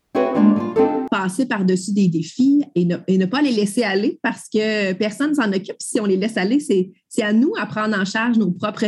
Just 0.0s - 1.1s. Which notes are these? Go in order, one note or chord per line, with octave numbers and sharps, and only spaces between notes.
C4 E4 F#4 G#4 B4 C#5
G3 G#3 A#3 D4 F4 F#4
D3 G3 F4
C4 D4 D#4 F4 G4 A4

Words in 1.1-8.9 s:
passer par-dessus des défis et ne, pas les laisser aller parce que personne ne s'en occupe. Si on les laisse aller, c'est à nous à prendre en charge nos propres